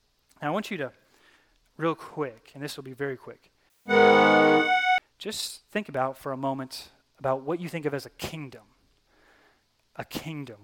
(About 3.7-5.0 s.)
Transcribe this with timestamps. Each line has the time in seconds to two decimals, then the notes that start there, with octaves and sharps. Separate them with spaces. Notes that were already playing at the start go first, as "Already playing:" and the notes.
3.88 G#2 D#3 G#3 B3 F#5